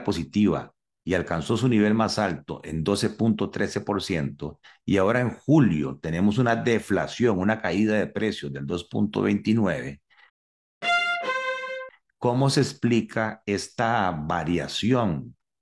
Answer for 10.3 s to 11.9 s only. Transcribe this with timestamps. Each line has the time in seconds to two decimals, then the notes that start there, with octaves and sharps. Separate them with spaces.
10.83 F5
11.24 C5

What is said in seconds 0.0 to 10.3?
positiva y alcanzó su nivel más alto en 12.13%, y ahora en julio tenemos una deflación, una caída de precios del 2.29%,